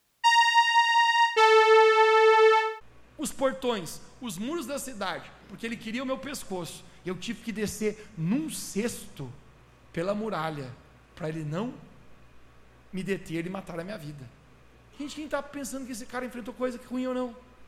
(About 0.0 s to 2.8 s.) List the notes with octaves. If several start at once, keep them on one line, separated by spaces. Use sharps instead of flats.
A#5
A4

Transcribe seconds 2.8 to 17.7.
os portões, os muros da cidade, porque ele queria o meu pescoço, e eu tive que descer num cesto pela muralha, para ele não me deter e matar a minha vida. Gente, quem está pensando que esse cara enfrentou coisa que ruim ou não?